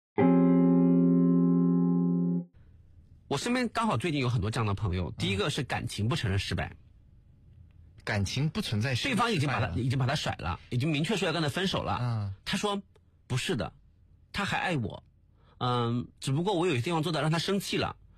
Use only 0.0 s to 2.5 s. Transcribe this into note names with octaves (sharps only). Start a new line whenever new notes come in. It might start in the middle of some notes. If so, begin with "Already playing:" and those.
F3 C4 C#4 G4 G#4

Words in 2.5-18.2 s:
我身边刚好最近有很多这样的朋友。第一个是感情不承认失败，感情不存在失败对方已经把他已经把他甩了，已经明确说要跟他分手了。嗯他说不是的，他还爱我，嗯，只不过我有些地方做的让他生气了，